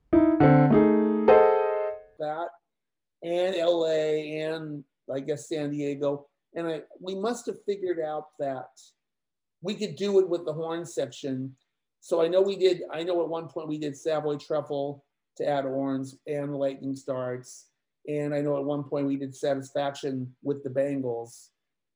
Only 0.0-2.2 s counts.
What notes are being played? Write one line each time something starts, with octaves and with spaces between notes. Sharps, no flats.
D#4 E4
D3 C4
A3 D#4 G#4
G#4 A4 C5 D#5 F#5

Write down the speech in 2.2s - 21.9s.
that, and L.A. and I guess San Diego. And I we must have figured out that we could do it with the horn section. So I know we did. I know at one point we did Savoy Truffle to add horns and lightning starts. And I know at one point we did Satisfaction with the Bangles.